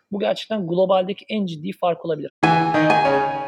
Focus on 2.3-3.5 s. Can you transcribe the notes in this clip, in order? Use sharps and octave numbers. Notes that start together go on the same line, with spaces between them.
E3 E4 G#5
D#3 D#4
G#5
C#3 C#4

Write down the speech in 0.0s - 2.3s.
Bu gerçekten globaldeki en ciddi fark olabilir.